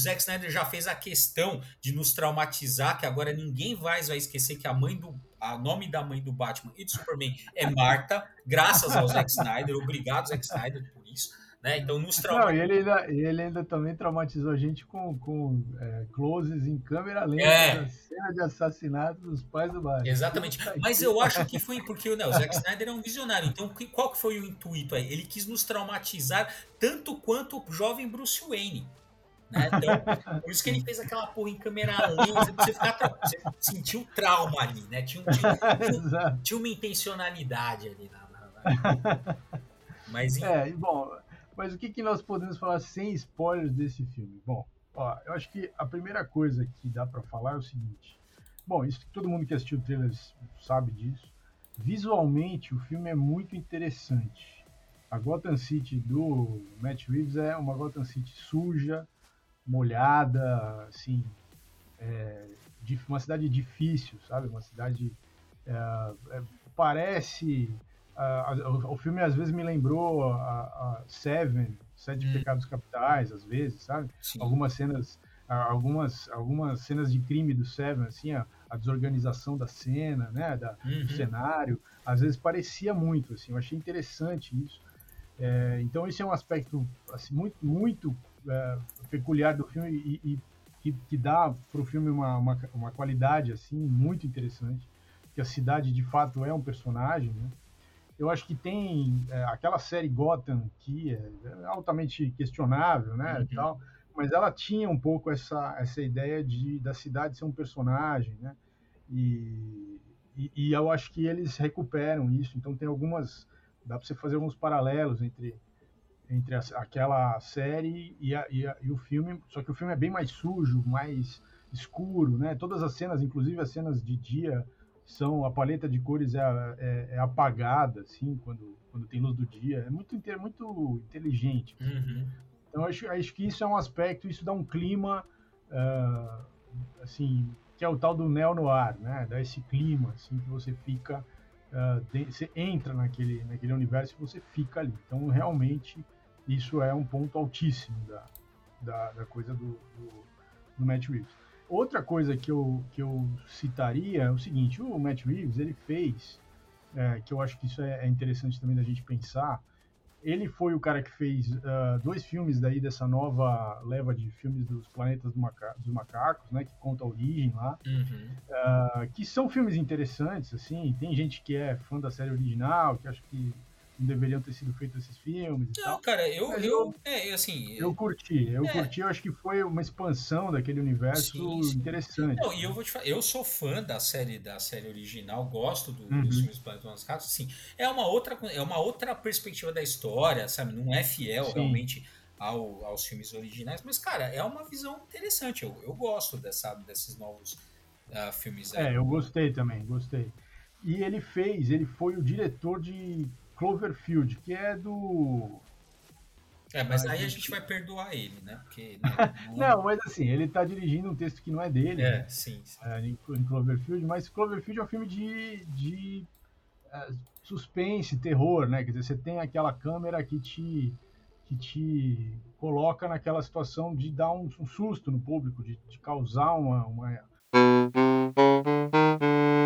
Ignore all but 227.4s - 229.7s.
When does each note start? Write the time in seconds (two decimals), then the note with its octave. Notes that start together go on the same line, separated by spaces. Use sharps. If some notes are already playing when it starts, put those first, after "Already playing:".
227.54 B2
227.96 C3
228.38 C#3
228.66 D3
228.93 D#3
229.21 D3